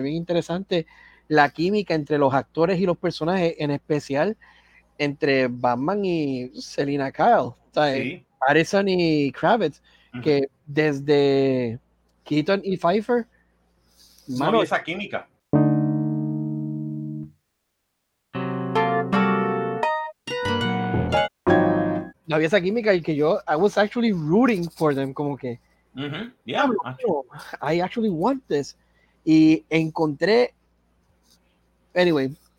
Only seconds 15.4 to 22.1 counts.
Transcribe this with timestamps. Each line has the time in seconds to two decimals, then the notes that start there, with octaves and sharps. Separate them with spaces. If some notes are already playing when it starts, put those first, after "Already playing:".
15.53 D3 A3 D#4
18.35 C3 F#3
18.75 A#3 F4 A4
19.13 G3 A#3 F#4 A4
19.83 D#5 A#5
20.27 B4 A#5
20.45 G2 A#3 B5
20.61 A#2 F#3 F#5
20.94 E1
21.12 C#5 D#5 F5 F#5 G#5
21.47 G#1 F3 F#3 D#4 G5 G#6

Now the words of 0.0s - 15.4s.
bien interesante la química entre los actores y los personajes, en especial entre Batman y Selina Kyle, sí. Harrison y Kravitz, que desde Keaton y Pfeiffer, no había esa química.